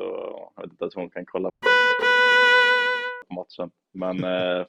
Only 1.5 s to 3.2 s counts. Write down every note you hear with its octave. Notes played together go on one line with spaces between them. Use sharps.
B4
B4